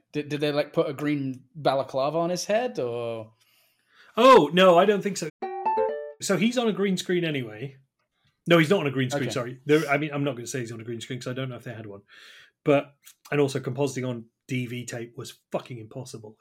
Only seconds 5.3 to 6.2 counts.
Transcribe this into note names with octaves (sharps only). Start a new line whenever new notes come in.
F#4 G5
A5
A4 C5
D5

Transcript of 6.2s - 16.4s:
So he's on a green screen anyway. No, he's not on a green screen. Okay. Sorry, there, I mean, I'm not going to say he's on a green screen because I don't know if they had one. But and also compositing on DV tape was fucking impossible.